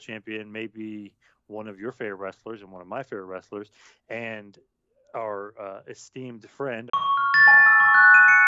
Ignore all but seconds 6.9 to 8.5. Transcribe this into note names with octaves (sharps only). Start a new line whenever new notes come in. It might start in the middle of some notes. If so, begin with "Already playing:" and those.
C#6
F6
A6
G#5
E6
C#6
F#6
D#7
C#7